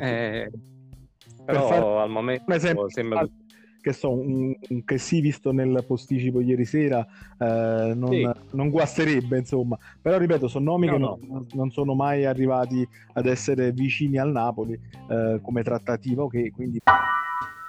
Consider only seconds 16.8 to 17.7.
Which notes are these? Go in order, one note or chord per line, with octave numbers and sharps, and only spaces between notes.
B5 D6 E6 F#6 A#6